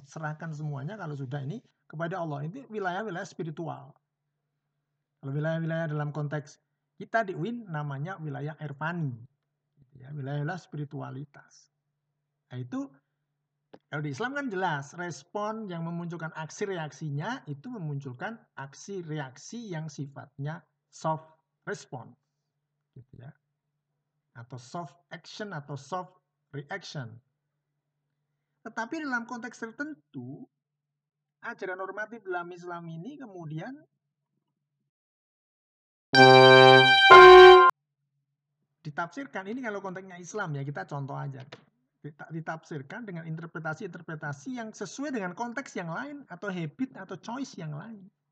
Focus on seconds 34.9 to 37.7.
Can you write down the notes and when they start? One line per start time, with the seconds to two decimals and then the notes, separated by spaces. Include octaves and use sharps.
36.15 C3 G5
37.11 F#4 C5 F5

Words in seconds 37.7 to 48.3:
ditafsirkan, ini kalau konteksnya Islam ya, kita contoh aja. Ditafsirkan dengan interpretasi-interpretasi yang sesuai dengan konteks yang lain atau habit atau choice yang lain.